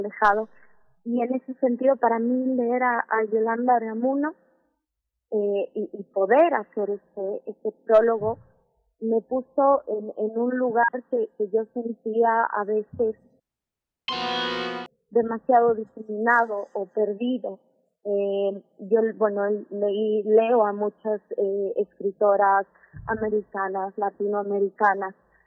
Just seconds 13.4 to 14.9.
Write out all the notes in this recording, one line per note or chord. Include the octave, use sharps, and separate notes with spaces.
F3 A#3 B3 F#4 C6